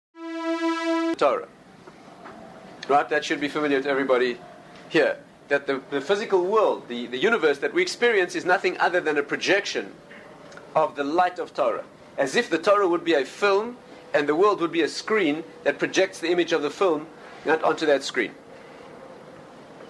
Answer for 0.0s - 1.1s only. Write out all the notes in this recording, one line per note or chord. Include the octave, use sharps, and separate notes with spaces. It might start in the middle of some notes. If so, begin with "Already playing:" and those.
E4